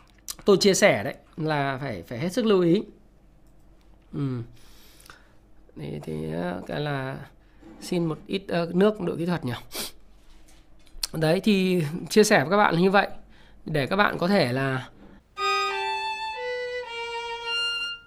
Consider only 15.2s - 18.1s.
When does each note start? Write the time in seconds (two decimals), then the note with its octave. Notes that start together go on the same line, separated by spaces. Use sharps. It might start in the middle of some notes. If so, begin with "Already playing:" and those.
15.39 G4 D#6
15.74 A5
16.35 B4
16.87 A#4
17.45 F6